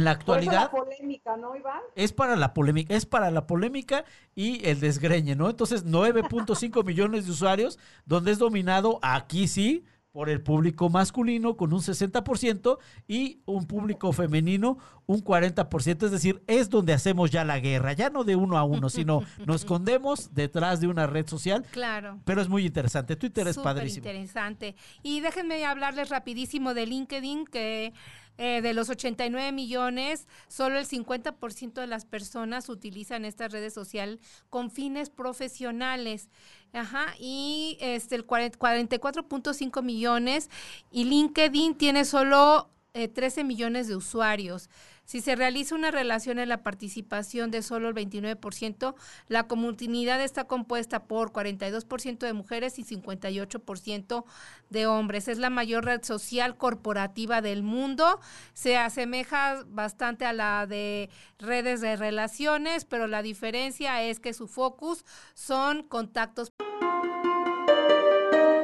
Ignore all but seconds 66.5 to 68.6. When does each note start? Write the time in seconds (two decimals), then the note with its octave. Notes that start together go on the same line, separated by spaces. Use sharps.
66.60 G#4
66.81 F4
67.03 F4
67.24 F4
67.46 F4
67.68 D#4 D5
67.89 G4 D5
68.11 G4
68.32 D#4 D#5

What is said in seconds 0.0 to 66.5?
la actualidad. polémica, ¿no, Iván? Es para la polémica, es para la polémica y el desgreñe, ¿no? Entonces, 9.5 millones de usuarios, donde es dominado aquí sí por el público masculino con un 60% y un público femenino un 40%, es decir, es donde hacemos ya la guerra, ya no de uno a uno, sino nos escondemos detrás de una red social. Claro. Pero es muy interesante, Twitter es padrísimo. interesante. Y déjenme hablarles rapidísimo de LinkedIn, que eh, de los 89 millones, solo el 50% de las personas utilizan estas redes sociales con fines profesionales. Ajá, y este, el 44.5 millones y LinkedIn tiene solo 13 eh, millones de usuarios. Si se realiza una relación en la participación de solo el 29%, la comunidad está compuesta por 42% de mujeres y 58% de hombres. Es la mayor red social corporativa del mundo. Se asemeja bastante a la de redes de relaciones, pero la diferencia es que su focus son contactos